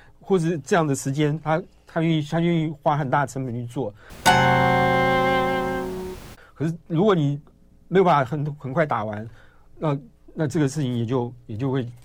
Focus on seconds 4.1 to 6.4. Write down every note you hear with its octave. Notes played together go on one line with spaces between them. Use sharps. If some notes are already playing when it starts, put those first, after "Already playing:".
F1 F#3 C4 F#5 G#5 A5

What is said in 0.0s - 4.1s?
或者是这样的时间，他他愿意他愿意花很大的成本去做。